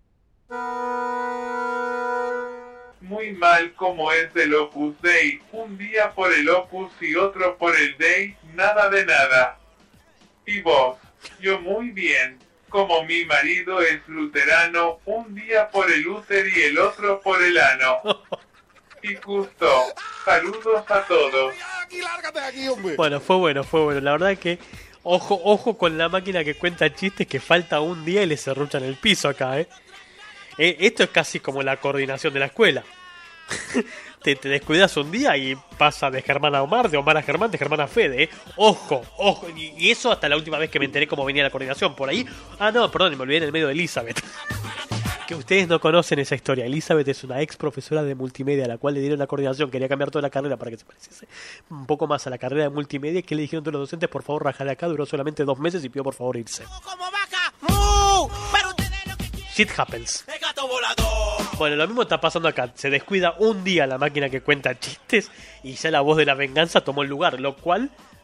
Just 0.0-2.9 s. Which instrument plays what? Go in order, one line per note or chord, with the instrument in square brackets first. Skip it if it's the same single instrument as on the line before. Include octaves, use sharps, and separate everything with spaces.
[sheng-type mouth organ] B3 A#4 B4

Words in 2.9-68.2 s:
Muy mal como es del Opus Dei. Un día por el Opus y otro por el Dei. Nada de nada. ¿Y vos? Yo muy bien. Como mi marido es luterano, un día por el útero y el otro por el ano. Y justo. Saludos a todos. Bueno, fue bueno, fue bueno. La verdad que, ojo, ojo con la máquina que cuenta chistes que falta un día y le cerruchan el piso acá, ¿eh? Eh, Esto es casi como la coordinación de la escuela. Te, descuidas un día y pasa de Germán a Omar, de Omar a Germán, de Germán a Fede. Ojo, ojo. Y, eso hasta la última vez que me enteré cómo venía la coordinación. Por ahí. Ah, no, perdón, me olvidé en el medio de Elizabeth. que ustedes no conocen esa historia. Elizabeth es una ex profesora de multimedia a la cual le dieron la coordinación, quería cambiar toda la carrera para que se pareciese un poco más a la carrera de multimedia. Que le dijeron todos los docentes, por favor, raja de acá. Duró solamente dos meses y pidió por favor irse. Shit happens. Bueno, lo mismo está pasando acá. Se descuida un día la máquina que cuenta chistes y ya la voz de la venganza tomó el lugar, lo cual